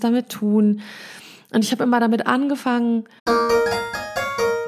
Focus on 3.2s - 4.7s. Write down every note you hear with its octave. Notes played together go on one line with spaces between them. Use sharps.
A#3 D#4
A#4 D#5
G#5
F5 A#5
D#5 G#5
C#5 F5
A#4 D#5